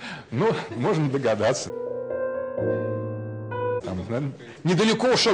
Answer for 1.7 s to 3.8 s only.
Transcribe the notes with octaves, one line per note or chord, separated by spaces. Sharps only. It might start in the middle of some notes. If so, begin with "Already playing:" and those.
Already playing: B2 G#4 A#4 B4
C5
C5
C#5
A2 F#3 A#3 D#4 C5
B4